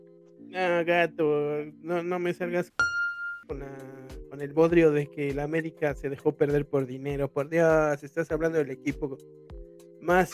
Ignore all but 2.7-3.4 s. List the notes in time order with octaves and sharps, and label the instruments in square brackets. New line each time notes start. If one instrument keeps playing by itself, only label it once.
[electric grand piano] F6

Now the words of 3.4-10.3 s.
con la con el bodrio de que el América se dejó perder por dinero. Por Dios, estás hablando del equipo más